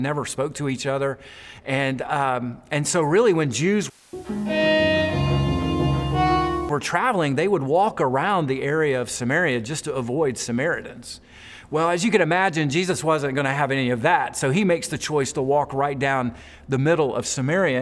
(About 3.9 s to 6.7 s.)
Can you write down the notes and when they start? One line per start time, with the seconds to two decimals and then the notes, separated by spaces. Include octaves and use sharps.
4.13 F#4
4.29 G#3
4.47 B3 D#4
4.63 F3
4.79 F#2
4.96 F#2
5.12 C#2 F4
5.30 C#2
5.47 F2
5.62 D#3
5.79 C#2
5.96 C#2
6.12 D#3 F#4
6.29 F4